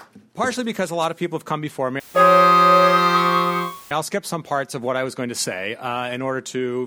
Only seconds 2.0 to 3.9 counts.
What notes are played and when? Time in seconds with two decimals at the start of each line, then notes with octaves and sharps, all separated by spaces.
2.16 F3 G4 C5 C#5 D#6
3.14 C#6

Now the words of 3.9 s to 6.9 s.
I'll skip some parts of what I was going to say uh, in order to